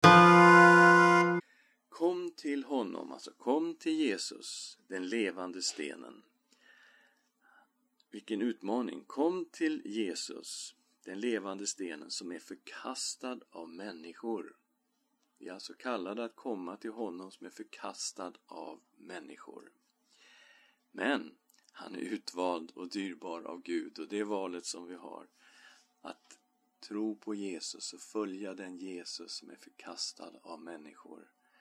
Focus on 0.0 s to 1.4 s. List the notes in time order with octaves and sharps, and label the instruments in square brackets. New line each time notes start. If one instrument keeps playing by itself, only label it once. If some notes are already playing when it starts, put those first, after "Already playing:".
[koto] F3 [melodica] F4 B4 F5